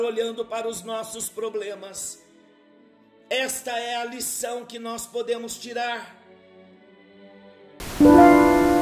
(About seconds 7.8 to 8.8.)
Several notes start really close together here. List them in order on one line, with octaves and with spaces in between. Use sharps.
D4 B4 E4 F4 F5